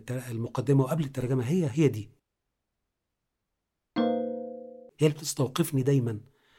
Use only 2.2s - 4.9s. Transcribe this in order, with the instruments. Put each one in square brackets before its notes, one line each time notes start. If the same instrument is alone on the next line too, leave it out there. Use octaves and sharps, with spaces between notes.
[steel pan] A#3 D#4 [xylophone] B4 C5 F5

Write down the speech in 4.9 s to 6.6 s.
هي اللي بتستوقفني دايما.